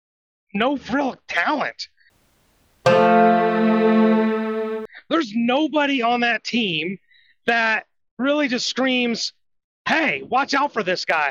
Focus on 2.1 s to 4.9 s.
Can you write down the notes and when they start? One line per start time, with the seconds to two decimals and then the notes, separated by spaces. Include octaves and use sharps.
2.86 F3 A3